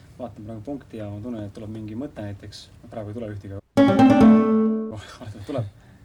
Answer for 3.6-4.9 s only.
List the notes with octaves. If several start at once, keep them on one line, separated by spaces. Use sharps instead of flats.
C#4
G3
C4
D4
A3